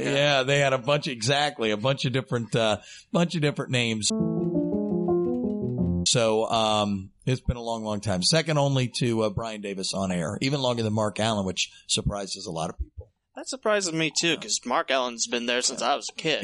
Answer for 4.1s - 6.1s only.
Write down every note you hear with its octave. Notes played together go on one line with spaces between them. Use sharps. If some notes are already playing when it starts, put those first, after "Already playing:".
Already playing: A3
E3
F3
D4
G#3
F3
F4
B3
G#3
B2
F2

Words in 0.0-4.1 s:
yeah, they had a bunch, exactly, a bunch of different, uh, bunch of different names.